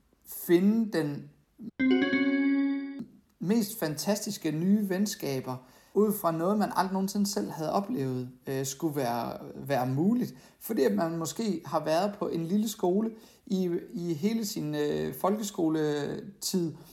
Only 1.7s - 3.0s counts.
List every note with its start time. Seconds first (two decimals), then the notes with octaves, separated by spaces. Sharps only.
1.80 C4
1.91 F#4
2.02 C#4
2.13 C#4